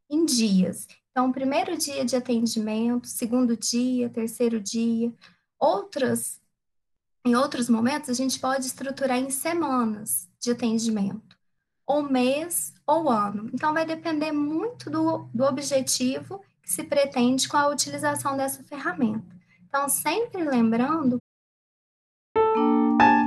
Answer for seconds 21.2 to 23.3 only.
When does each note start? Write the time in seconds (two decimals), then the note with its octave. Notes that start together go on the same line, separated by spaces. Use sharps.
22.36 A4
22.55 A#3 D4 G5
23.00 G#5 A5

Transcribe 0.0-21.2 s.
em dias. Então, primeiro dia de atendimento, segundo dia, terceiro dia. Outras, em outros momentos, a gente pode estruturar em semanas de atendimento, ou mês ou ano. Então, vai depender muito do, do objetivo que se pretende com a utilização dessa ferramenta. Então, sempre lembrando